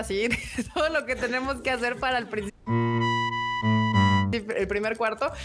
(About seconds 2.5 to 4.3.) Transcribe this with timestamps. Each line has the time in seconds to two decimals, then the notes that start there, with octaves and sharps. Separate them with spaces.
2.68 A#2 B5
3.00 B5
3.31 B5
3.63 A2 B5
3.94 G2 B5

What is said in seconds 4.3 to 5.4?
el primer cuarto.